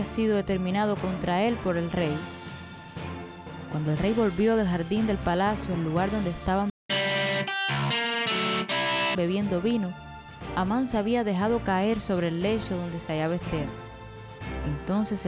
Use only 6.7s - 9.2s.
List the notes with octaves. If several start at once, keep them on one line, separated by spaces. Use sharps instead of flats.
C#2 G3
G4
C#2
A#3
F#3 A3
G3 E4